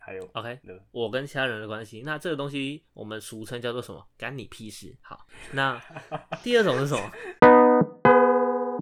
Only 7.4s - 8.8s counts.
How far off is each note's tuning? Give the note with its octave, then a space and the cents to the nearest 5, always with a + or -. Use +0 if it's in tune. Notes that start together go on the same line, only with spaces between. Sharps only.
B3 +0 D#4 -20 B4 +0
B3 -15 G#4 +0 B4 +40